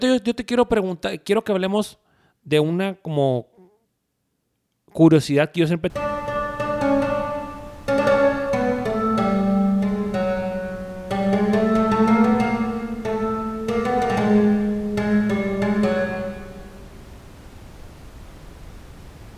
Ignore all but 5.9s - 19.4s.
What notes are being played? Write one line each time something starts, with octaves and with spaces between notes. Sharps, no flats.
D4
D4
D4
C#4
D4
C#4
D4
C#4
B3
A3
G3
G#3
F#3
G3
G#3
A3
A3
A3
A#3
B3
A#3
A3
A#3
B3
A#3
G3
G#3
G#3
G3
G#3
F#3